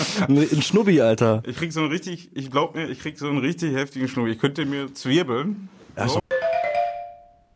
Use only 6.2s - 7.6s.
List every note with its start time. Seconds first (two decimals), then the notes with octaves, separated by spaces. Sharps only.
6.31 C5
6.42 E5
6.53 F5
6.64 D5
6.75 F5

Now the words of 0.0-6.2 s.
Ein Schnubbi, Alter. Ich krieg so einen richtig, ich glaub mir, ich krieg so einen richtig heftigen Schnurbi. Ich könnte mir zwirbeln. Das ist so.